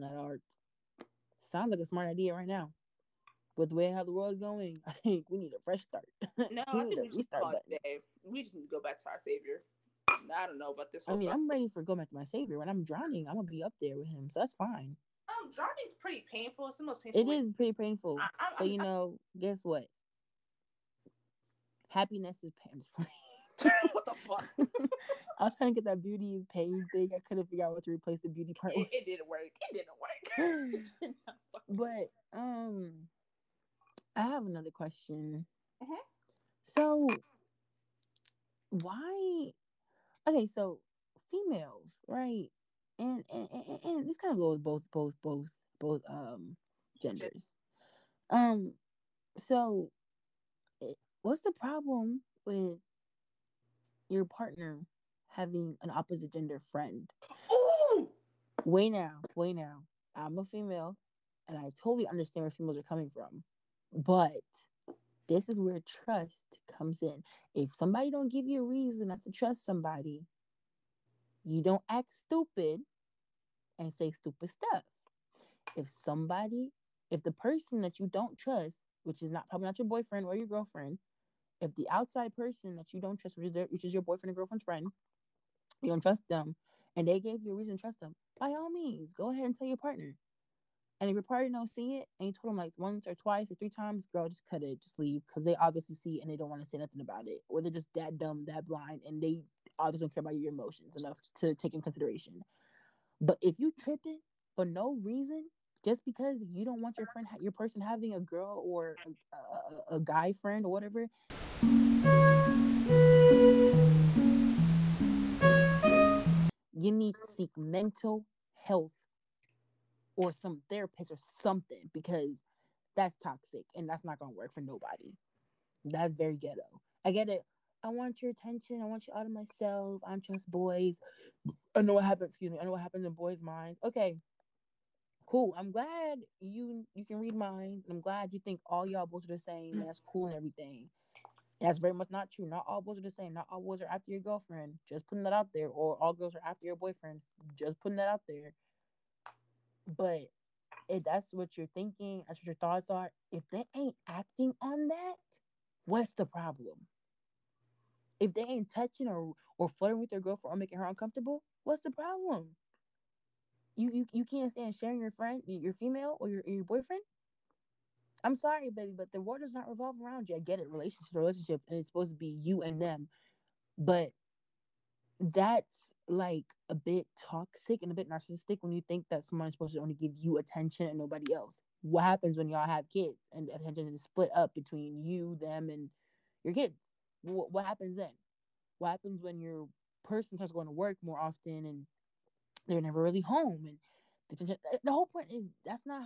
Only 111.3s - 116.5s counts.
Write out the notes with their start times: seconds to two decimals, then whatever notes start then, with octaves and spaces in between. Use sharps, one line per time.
111.63 A#3 C#4
112.04 D#3 C#5
112.46 A#3 C#4
112.88 D#3 B4
113.31 A#3 C#4
113.73 D#3
114.16 A#3 C#4
114.58 E3
115.00 G#3 C#4
115.41 E3 C#5
115.84 G#3 C#4 D#5
116.26 E3